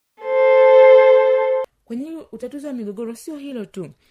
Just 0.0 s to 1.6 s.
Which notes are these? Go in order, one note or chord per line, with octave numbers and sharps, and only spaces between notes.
A4 C5